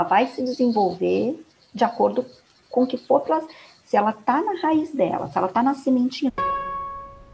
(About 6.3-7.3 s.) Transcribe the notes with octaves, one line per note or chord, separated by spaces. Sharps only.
C#5